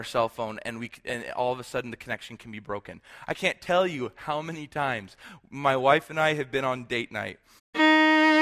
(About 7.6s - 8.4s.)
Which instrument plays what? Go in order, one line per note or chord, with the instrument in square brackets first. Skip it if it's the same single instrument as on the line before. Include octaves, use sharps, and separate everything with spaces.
[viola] D#4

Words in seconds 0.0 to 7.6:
cell phone, and, we, and all of a sudden the connection can be broken. I can't tell you how many times my wife and I have been on date night,